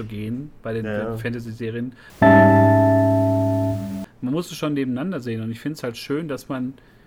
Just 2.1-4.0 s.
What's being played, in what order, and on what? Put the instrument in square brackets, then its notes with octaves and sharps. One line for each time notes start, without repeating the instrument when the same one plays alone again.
[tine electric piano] G#2 G3 C#4 E5 A5 A6